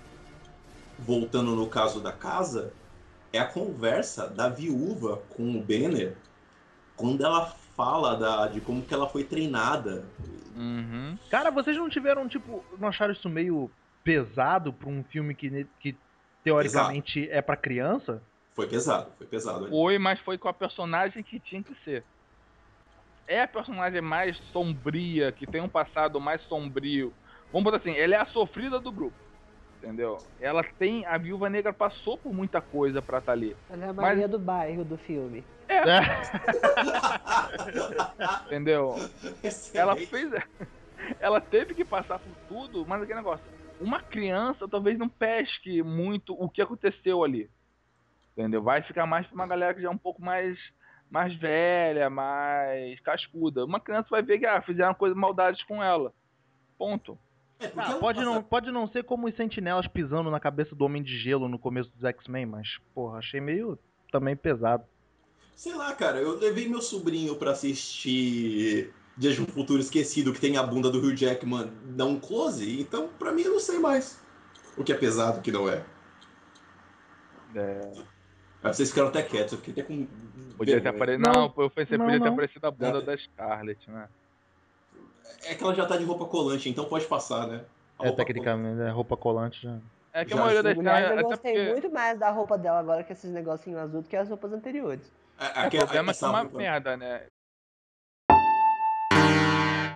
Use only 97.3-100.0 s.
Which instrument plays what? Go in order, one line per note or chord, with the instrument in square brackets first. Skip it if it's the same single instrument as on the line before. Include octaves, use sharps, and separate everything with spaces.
[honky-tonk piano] A5
[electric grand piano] G2 D#3